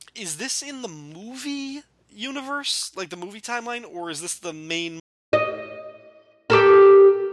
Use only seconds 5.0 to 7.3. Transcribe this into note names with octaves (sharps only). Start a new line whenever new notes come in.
D#5
G4 A4 A#4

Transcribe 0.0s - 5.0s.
is this in the movie universe, like the movie timeline, or is this the main